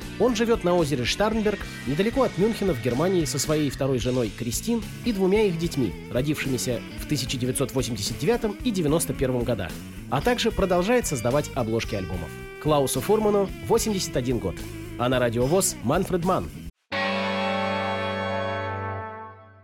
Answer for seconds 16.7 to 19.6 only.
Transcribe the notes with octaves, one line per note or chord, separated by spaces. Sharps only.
G2 A3 C#5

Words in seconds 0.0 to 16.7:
Он живет на озере Штарнберг, недалеко от Мюнхена в Германии со своей второй женой Кристин и двумя их детьми, родившимися в 1989 и 91 годах, а также продолжает создавать обложки альбомов. Клаусу Форману 81 год, а на радиовоз Манфред Манн